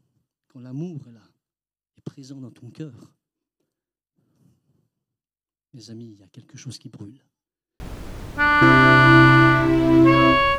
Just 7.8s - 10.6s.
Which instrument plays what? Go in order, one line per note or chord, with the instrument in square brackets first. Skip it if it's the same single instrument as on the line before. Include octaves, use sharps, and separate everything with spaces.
[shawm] D4
[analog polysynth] C3 E4
[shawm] C#5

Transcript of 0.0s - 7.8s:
quand l'amour est là, est présent dans ton cœur, mes amis, il y a quelque chose qui brûle.